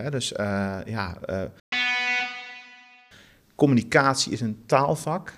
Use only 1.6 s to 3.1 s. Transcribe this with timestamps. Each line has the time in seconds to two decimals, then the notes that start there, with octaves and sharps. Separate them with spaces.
1.73 B3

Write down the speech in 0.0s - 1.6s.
Hè? Dus eh, ja,